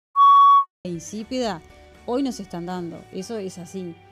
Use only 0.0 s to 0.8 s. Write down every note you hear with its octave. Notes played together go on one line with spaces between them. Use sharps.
C#6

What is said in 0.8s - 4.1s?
insípida, hoy nos están dando, eso es así.